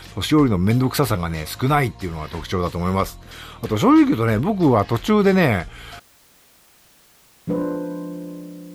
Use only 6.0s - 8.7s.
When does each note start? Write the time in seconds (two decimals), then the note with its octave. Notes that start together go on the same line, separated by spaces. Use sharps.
7.47 F3 G#3 D4 B4 C5